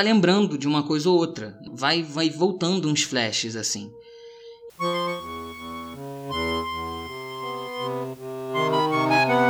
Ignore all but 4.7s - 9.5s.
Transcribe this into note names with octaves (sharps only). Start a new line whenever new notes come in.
F3 C#6
C6
C#6
E2
E2
C#3
E2 C6
E2
C3
B3
C3
C3
D#3 C6
B5
C3 C#6
G#5
B3 F#5